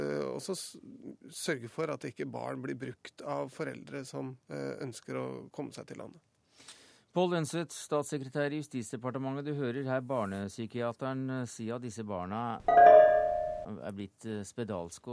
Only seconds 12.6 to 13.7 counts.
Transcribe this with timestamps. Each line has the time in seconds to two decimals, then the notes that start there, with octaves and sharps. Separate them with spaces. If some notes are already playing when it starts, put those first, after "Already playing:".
12.68 F5
12.77 D5
12.86 D#5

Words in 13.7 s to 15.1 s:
er blitt eh, spedalske.